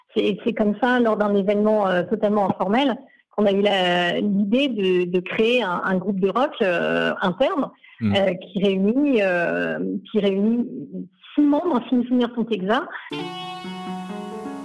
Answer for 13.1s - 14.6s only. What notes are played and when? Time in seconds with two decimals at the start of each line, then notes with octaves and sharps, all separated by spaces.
13.11 D3
13.14 F4
13.19 F3 F#4
13.42 F3
13.64 F#3
13.87 F#3
14.09 G#3
14.31 A3
14.45 C#4